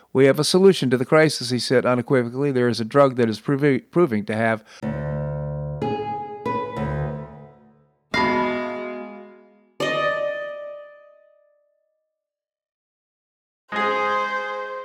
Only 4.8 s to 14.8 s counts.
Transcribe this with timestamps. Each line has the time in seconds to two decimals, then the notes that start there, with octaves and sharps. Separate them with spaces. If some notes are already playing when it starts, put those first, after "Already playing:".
4.82 D2
5.82 G#4
6.46 B4
6.76 D2
8.14 G#3 B3 F#4 F5 A5 B5 A#6
9.80 D5 D#5
13.72 G#3 G#4 C5